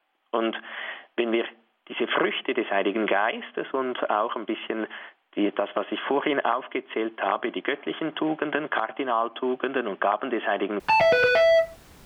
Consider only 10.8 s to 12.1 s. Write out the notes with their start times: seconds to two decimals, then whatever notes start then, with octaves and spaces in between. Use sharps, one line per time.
10.89 A5
11.01 E5
11.12 B4
11.24 B4
11.35 E5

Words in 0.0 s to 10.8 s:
Und wenn wir diese Früchte des Heiligen Geistes und auch ein bisschen die, das, was ich vorhin aufgezählt habe, die göttlichen Tugenden, Kardinaltugenden und Gaben des Heiligen